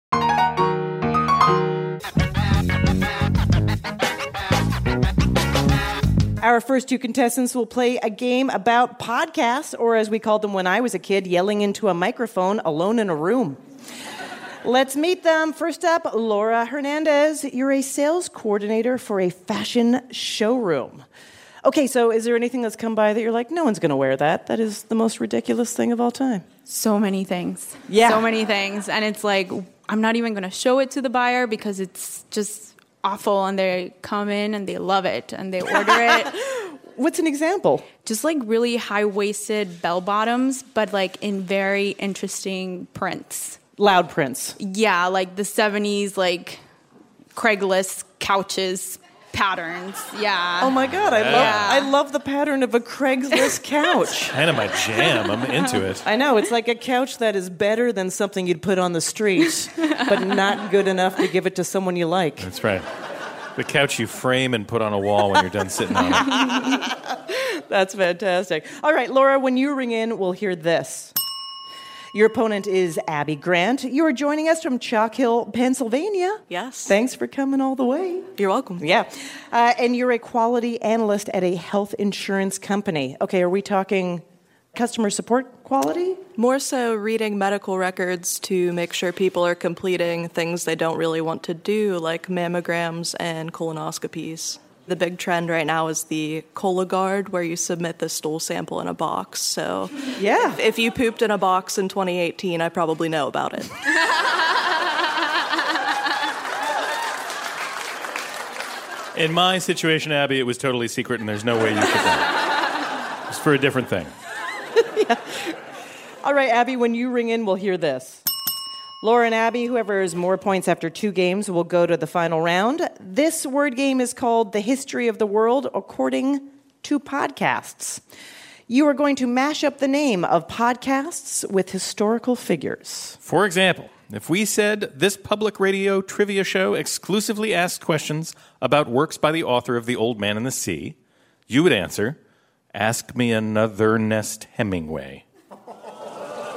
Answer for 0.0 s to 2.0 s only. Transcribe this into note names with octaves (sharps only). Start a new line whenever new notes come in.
D#2 C6
A#5
G#5
F#5 A#5
D#3 F#3 A#5 C#6
D#2
D#6
C#6
C6 D#6
D#3 F#3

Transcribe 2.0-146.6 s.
Our first two contestants will play a game about podcasts, or as we called them when I was a kid, yelling into a microphone alone in a room. Let's meet them. First up, Laura Hernandez. You're a sales coordinator for a fashion showroom. Okay, so is there anything that's come by that you're like, no one's going to wear that? That is the most ridiculous thing of all time. So many things. Yeah. So many things. And it's like, I'm not even going to show it to the buyer because it's just awful and they come in and they love it and they order it. What's an example? Just like really high waisted bell bottoms, but like in very interesting prints. Loud prints. Yeah, like the 70s, like Craigslist couches patterns. Yeah. Oh my god, I love Yeah. I love the pattern of a Craigslist couch. Kind of my jam. I'm into it. I know, it's like a couch that is better than something you'd put on the street, but not good enough to give it to someone you like. That's right. The couch you frame and put on a wall when you're done sitting on it. That's fantastic. All right, Laura, when you ring in, we'll hear this. Your opponent is Abby Grant. You are joining us from Chalk Hill, Pennsylvania. Yes. Thanks for coming all the way. You're welcome. Yeah. Uh, and you're a quality analyst at a health insurance company. Okay, are we talking customer support quality? More so reading medical records to make sure people are completing things they don't really want to do, like mammograms and colonoscopies. The big trend right now is the Cologuard, where you submit the stool sample in a box. So, Yeah. if you pooped in a box in 2018, I probably know about it. In my situation, Abby, it was totally secret, and there's no way you could know. It's for a different thing. yeah. All right, Abby, when you ring in, we'll hear this. Laura and Abby, whoever has more points after two games, will go to the final round. This word game is called The History of the World According to Podcasts. You are going to mash up the name of podcasts with historical figures. For example, if we said this public radio trivia show exclusively asked questions about works by the author of The Old Man and the Sea, you would answer, Ask me another Nest Hemingway.